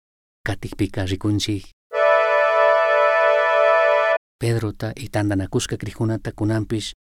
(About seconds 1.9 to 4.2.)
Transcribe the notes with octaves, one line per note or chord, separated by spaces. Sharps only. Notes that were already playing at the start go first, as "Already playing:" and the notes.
A4 B4 D5 E5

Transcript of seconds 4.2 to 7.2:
Pedrota y tandanakushka krijkunata kunanpish